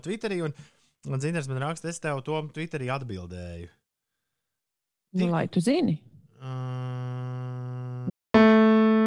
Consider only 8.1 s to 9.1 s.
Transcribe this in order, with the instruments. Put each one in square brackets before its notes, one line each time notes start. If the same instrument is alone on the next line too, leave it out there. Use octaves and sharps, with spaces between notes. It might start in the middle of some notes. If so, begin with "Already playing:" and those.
[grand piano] A3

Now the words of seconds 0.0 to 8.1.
Twitterī, un, un Zintars man raksta, es tev to Twitterī atbildēju. Nu, lai tu zini, Um,